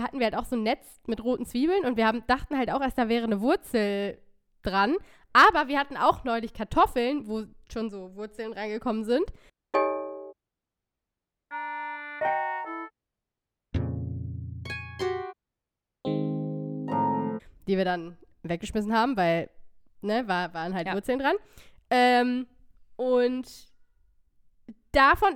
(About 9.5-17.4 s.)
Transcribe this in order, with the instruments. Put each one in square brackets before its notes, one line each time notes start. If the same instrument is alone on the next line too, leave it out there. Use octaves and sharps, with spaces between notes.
[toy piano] D#4 G4 A4 C#5 D#5 G#5
[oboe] D4 [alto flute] A#5
[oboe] F#4 [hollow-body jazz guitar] D#5 G5 [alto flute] A#5
[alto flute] E4 [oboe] A4
[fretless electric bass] F2 A#2 C#3
[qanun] G#5 C#6
F#4 G4 C6
[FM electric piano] D#3 G#3 C4
[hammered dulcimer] A2 F3 A#5